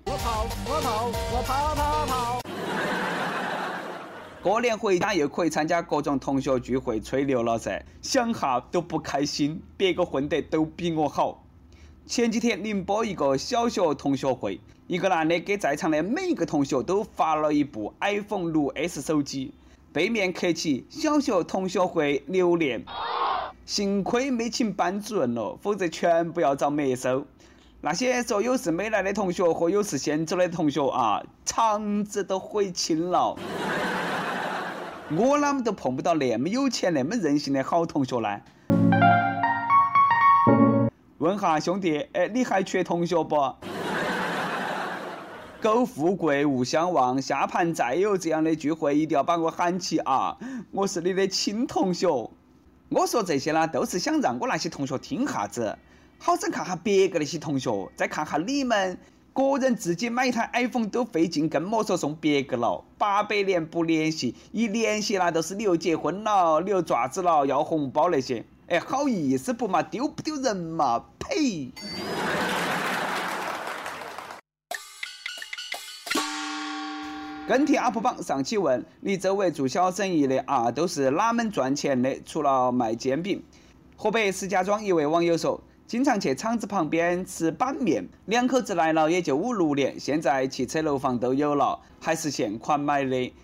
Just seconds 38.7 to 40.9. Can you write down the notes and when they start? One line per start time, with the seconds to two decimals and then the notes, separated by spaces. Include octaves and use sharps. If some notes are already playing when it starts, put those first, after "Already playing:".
Already playing: A2 F3 A3 C#4
38.92 G5
39.02 F5
39.11 G5
39.43 A#5
39.70 C#6
39.95 C#6
40.11 A#5
40.21 C#6
40.47 A#2 A3 C#4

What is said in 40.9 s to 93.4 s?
问下兄弟，哎，你还缺同学不？苟富贵，勿相忘。下盘再有这样的聚会，一定要把我喊起啊！我是你的亲同学。我说这些呢，都是想让我那些同学听哈子，好生看下别个那些同学，再看下你们，个人自己买一台 iPhone 都费劲，更莫说送别个了。八百年不联系，一联系那都是你又结婚了，你又爪子了，要红包那些。哎，好意思不嘛？丢不丢人嘛？呸！跟帖 UP 榜上期问：你周围做小生意的啊，都是哪门赚钱的？除了卖煎饼。河北石家庄一位网友说：经常去厂子旁边吃板面，两口子来了也就五六年，现在汽车楼房都有了，还是现款买的。